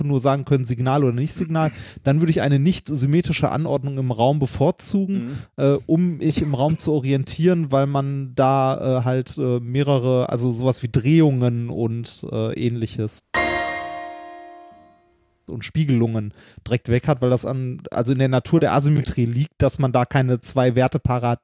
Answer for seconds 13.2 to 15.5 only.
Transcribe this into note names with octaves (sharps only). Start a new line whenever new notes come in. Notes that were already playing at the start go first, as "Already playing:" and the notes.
D#4 F4 C#5 A#6 C7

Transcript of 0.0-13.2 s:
nur sagen können, Signal oder nicht Signal, dann würde ich eine nicht symmetrische Anordnung im Raum bevorzugen, mhm. äh, um mich im Raum zu orientieren, weil man da äh, halt äh, mehrere, also sowas wie Drehungen und äh, ähnliches